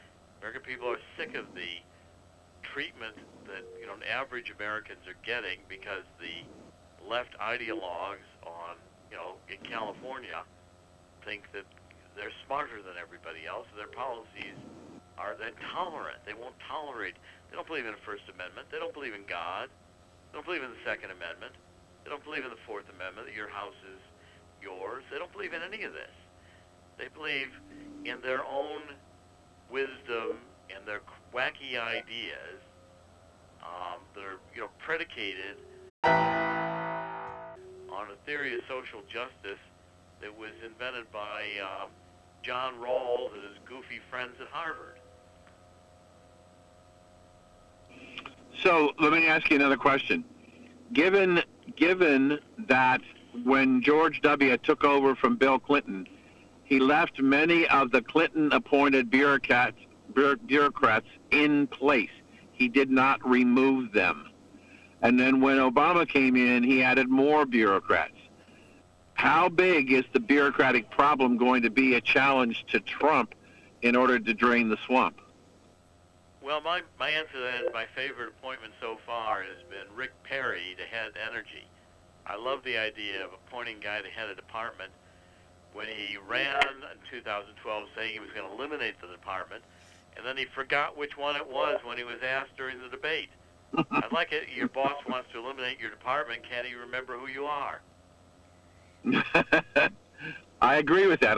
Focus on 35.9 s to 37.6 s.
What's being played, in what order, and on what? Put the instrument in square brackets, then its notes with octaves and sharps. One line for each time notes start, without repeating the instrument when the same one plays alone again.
[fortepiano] A1 E3 B4 E5 G5 A#5